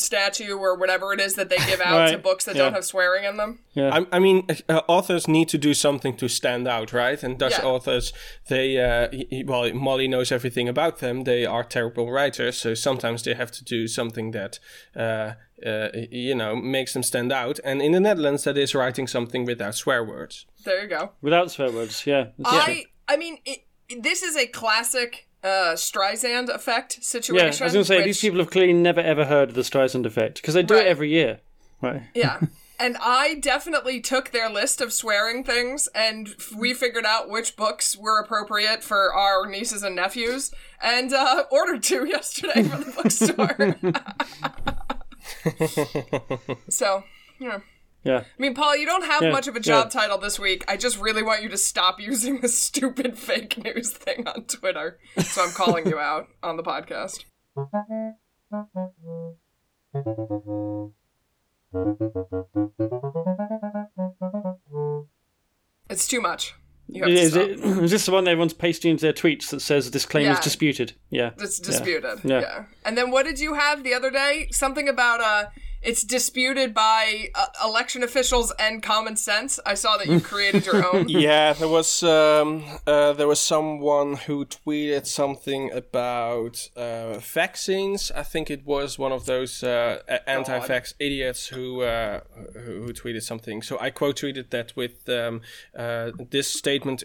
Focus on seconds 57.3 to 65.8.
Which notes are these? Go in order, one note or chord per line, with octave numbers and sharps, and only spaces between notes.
C#3
G#3
A3
G#3
F#3
E3
C#3
A2
A2
G#2
G#2
F#2
G#2
A2
F#2
F#2
G#2
A2
B2
C#3
E3
F#3
G#3
A3
G#3
G#3
F#3
F#3
G#3
F#3
D3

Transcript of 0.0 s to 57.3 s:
statue or whatever it is that they give out to books that yeah. don't have swearing in them. yeah, I, I mean, uh, authors need to do something to stand out, right? And Dutch Yeah. authors, they, uh, y- y- well, Molly knows everything about them. They are terrible writers, so sometimes they have to do something that, uh, uh, you know, makes them stand out. And in the Netherlands, that is writing something without swear words. There you go. without swear words. Yeah, It's- I I mean, it, this is a classic uh, Streisand effect situation. yeah. I was going to say which- these people have clearly never ever heard of the Streisand effect because they do Right. it every year. Right. Yeah. And I definitely took their list of swearing things and f- we figured out which books were appropriate for our nieces and nephews and uh, ordered two yesterday from the bookstore. so, yeah. Yeah. I mean, Paul, you don't have Yeah, much of a job yeah. title this week. I just really want you to stop using this stupid fake news thing on Twitter. So I'm calling you out on the podcast.